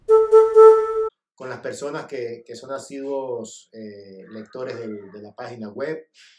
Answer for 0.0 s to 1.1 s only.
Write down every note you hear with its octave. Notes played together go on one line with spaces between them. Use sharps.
A4
A4
A4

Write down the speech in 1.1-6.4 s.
con las personas que, que son asiduos eh, lectores de la página web,